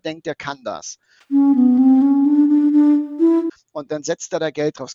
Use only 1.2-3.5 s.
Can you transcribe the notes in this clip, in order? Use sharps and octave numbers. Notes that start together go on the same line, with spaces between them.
C#4
B3
C4
C#4
D4
D4
D4
E4